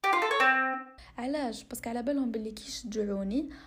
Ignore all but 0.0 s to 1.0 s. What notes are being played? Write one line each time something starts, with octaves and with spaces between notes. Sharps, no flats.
G4
F4
A4
C#5
C4